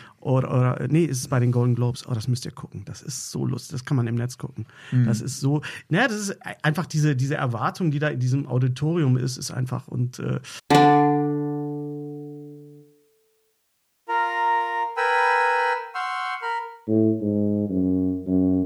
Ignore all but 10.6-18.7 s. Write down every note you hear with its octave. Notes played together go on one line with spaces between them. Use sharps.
D3 D4
F4 A#4 A#5
A#4 B4 G5 G#5 B5 E6
F#5 C6 C#6 E6 F6 G6
A#4 B5 F6
A2
G#2
F#2
F#2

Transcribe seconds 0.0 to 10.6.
Oder, oder äh, nee, ist es bei den Golden Globes. Oh, das müsst ihr gucken. Das ist so lustig. Das kann man im Netz gucken. Mhm. Das ist so, naja, das ist einfach diese, diese Erwartung, die da in diesem Auditorium ist, ist einfach und äh,